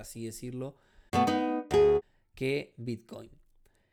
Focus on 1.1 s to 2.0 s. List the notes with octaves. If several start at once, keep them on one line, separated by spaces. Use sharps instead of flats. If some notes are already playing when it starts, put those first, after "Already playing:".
B2 A3 B3
B3 D#4
D2 G#4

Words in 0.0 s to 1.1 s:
así decirlo